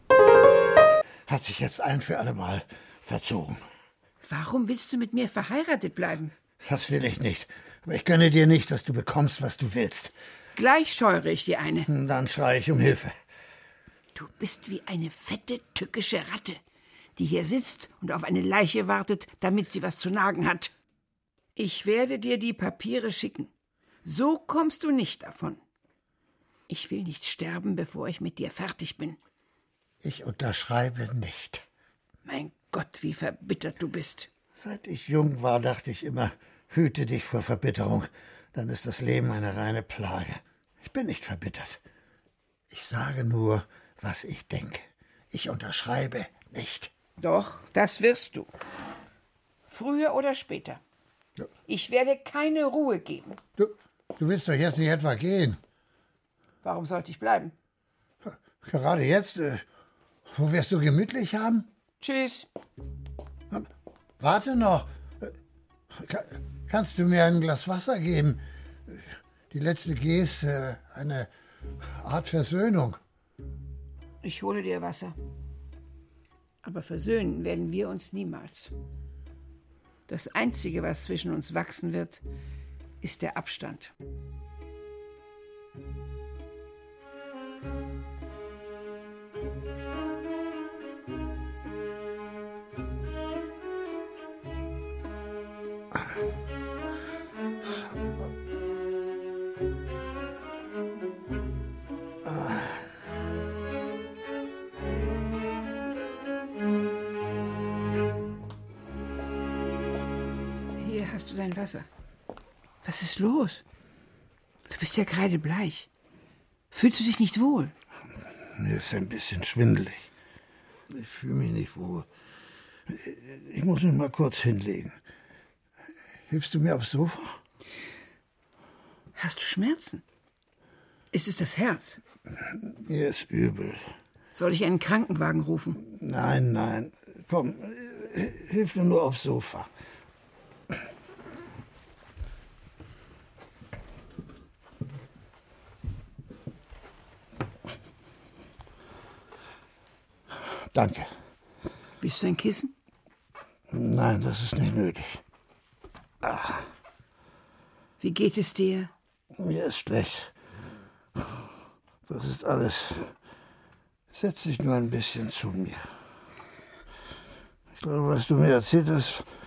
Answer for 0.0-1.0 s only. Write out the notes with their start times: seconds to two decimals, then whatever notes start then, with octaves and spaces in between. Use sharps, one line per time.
0.10 C5
0.19 G#4
0.27 A#4
0.34 C5
0.43 C#5
0.77 D#5